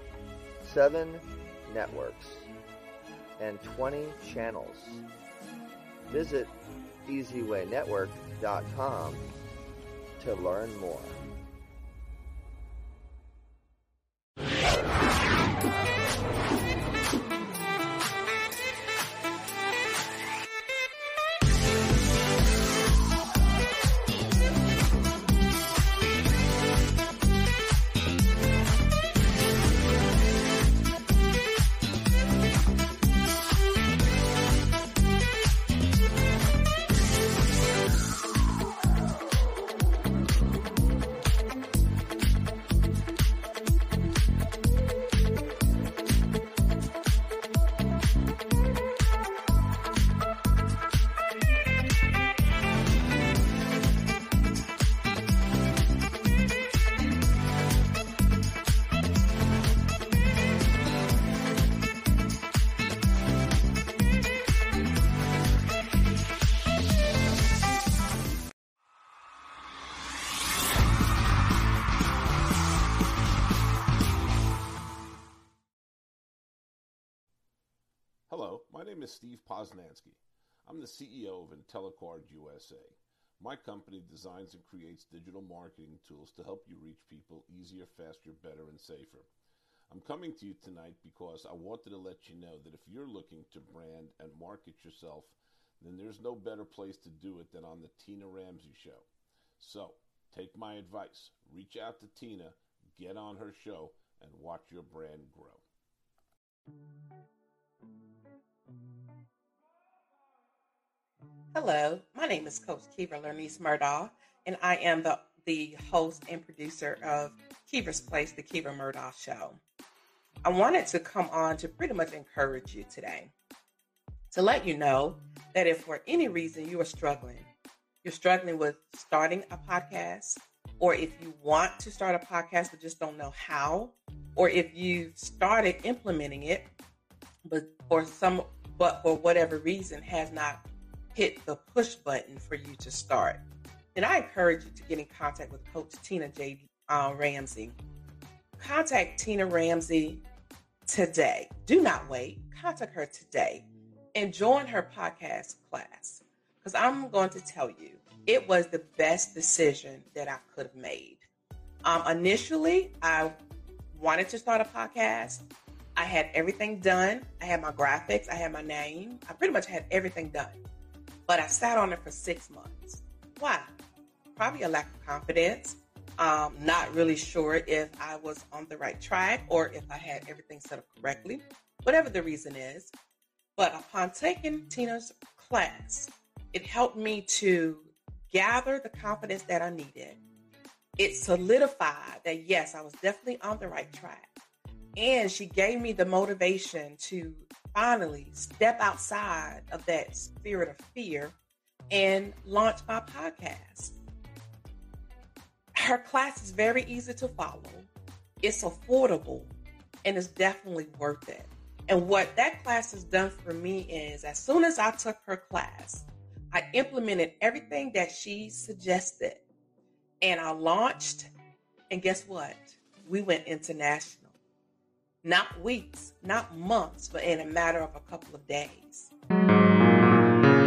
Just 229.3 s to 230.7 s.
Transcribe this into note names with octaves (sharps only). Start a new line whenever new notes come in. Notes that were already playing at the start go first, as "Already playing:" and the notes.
Already playing: F#3 G#3
G#2
A#2
G#2
A#2
C#3